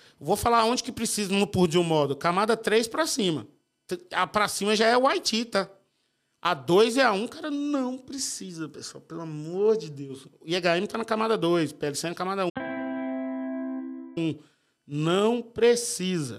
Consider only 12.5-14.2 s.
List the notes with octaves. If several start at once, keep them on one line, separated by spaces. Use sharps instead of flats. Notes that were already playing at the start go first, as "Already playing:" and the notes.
C4 E4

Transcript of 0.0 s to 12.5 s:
Vou falar onde que precisa, no por de um modo. Camada 3 para cima. Para cima já é o IT, tá? A 2 e a 1, um, cara, não precisa, pessoal. Pelo amor de Deus. O IHM está na camada 2, PLC na camada 1.